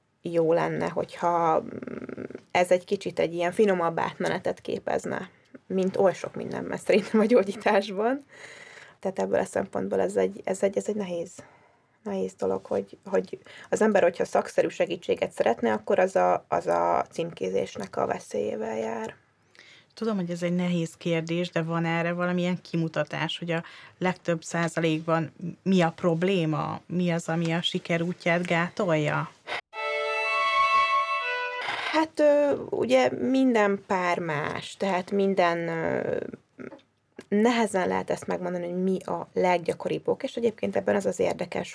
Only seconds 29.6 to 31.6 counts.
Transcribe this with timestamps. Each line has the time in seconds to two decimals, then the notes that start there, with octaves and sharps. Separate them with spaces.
29.75 A4 D5 E5
30.25 C#6
31.22 B4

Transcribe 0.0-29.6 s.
jó lenne, hogyha mm, ez egy kicsit egy ilyen finomabb átmenetet képezne, mint oly sok mindenben szerintem a gyógyításban. Tehát ebből a szempontból ez egy, ez egy, ez egy nehéz, nehéz dolog, hogy, hogy az ember, hogyha szakszerű segítséget szeretne, akkor az a, az a címkézésnek a veszélyével jár. Tudom, hogy ez egy nehéz kérdés, de van erre valamilyen kimutatás, hogy a legtöbb százalékban mi a probléma, mi az, ami a siker útját gátolja?